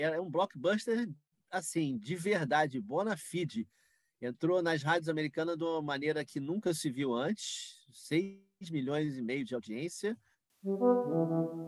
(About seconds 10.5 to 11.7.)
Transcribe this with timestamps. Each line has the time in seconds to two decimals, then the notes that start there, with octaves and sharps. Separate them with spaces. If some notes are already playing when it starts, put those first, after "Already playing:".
10.63 G3
10.79 B3
11.04 D3
11.12 E3
11.28 E3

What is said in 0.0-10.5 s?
Ela é um blockbuster, assim, de verdade, bona fide. Entrou nas rádios americanas de uma maneira que nunca se viu antes 6 milhões e meio de audiência.